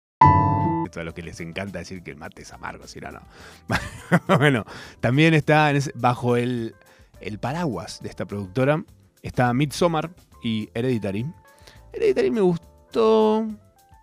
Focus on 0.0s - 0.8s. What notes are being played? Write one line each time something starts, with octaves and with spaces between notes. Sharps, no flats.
G#1 F#2 D3 A5 B5
E3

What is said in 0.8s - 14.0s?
esto, a los que les encanta decir que el mate es amargo, si no, no. bueno, también está bajo el, el, paraguas de esta productora, está Midsommar y Hereditary. Hereditary me gustó.